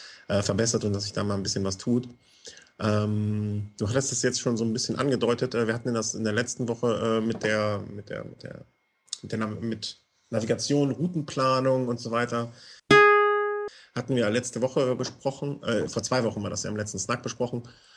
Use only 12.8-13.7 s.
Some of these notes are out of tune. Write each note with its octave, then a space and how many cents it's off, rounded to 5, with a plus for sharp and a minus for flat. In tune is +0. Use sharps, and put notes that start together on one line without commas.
G#4 -5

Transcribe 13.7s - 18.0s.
Hatten wir letzte Woche besprochen, äh, vor zwei Wochen war das ja im letzten Snack besprochen.